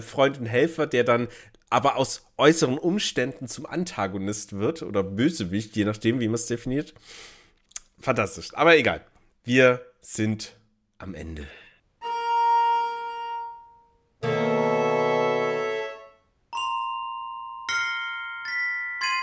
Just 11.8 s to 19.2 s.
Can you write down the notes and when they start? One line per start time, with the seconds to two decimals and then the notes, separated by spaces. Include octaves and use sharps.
12.02 A#4 A#5
14.23 B2 D#3 A#3 A4 C#5 E5
16.53 A#5 C6 F7
17.69 F6 A#6 C7 C#7 G7
18.45 A6 B6
19.01 C6 G#6 A6 C7 D#7 F#7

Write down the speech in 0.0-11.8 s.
Freund und Helfer, der dann aber aus äußeren Umständen zum Antagonist wird oder Bösewicht, je nachdem, wie man es definiert. Fantastisch. Aber egal. Wir sind am Ende.